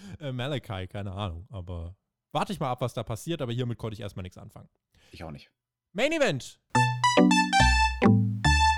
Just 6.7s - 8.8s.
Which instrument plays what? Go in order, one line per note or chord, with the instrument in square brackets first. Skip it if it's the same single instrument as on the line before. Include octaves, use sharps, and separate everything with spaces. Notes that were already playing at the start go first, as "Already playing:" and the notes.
[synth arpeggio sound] B2 [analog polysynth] A5
[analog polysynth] B5
[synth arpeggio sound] F#3 B3 D4
[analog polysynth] A5
G5
[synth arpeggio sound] B1 [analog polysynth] A5
[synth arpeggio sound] A2 G3 B3
[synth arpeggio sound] D2 [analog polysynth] A5